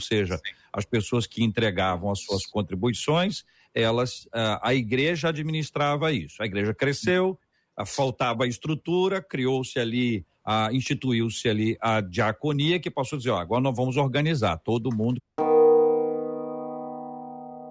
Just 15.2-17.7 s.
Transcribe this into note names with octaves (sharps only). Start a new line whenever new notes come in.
D#3 B3